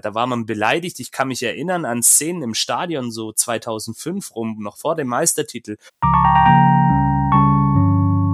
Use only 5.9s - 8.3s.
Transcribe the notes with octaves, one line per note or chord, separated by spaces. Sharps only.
C#2 C#3 F3 A#5 D6
A5 C#6
G5 A#5
G5 A#5
C#3 F3 A#3 G5 A#5
C#2 C#3 G3 C#4
C#2 C#3 G3 C#4 A5 C#6
G2 D3 F3 C#4